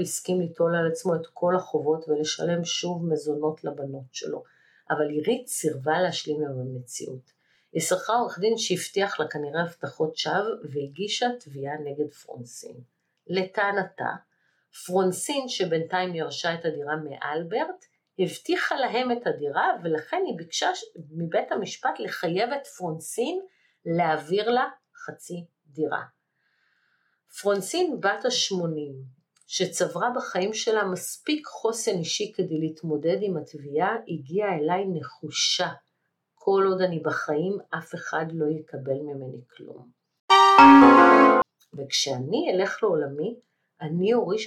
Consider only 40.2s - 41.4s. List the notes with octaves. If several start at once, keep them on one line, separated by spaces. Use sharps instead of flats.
G4 A#5
C#4 A#5
B2 B3 C4 G#4
A#3 D4 F4
A3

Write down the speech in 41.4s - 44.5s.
וכשאני אלך לעולמי, אני אוריש